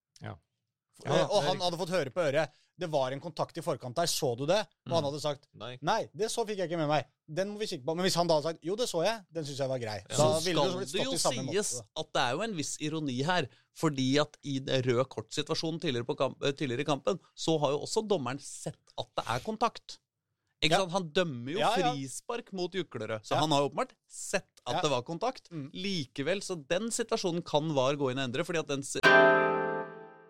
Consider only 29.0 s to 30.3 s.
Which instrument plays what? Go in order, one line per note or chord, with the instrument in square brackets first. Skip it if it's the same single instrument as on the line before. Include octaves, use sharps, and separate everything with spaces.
[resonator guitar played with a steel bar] E3 G#3 A3 C4 D4 G4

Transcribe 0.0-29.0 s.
Ja. Eh, Ja, og han hadde fått høre på øret Det var en kontakt i forkant der, så du det? Og han hadde sagt Nei. Nei, det så fikk jeg ikke med meg. Den må vi kikke på. Men hvis han da hadde sagt jo, det så jeg, den syns jeg var grei. Så Da ville skal det det jo sies måte. at det er jo en viss ironi her. Fordi at i den røde kort-situasjonen tidligere, kamp, eh, tidligere i kampen, så har jo også dommeren sett at det er kontakt. Ikke Ja. sant? Han dømmer jo Ja, ja. frispark mot Juklerød, så Ja. han har jo åpenbart sett at Ja. det var kontakt. Mm. Likevel, så den situasjonen kan VAR gå inn og endre, fordi at den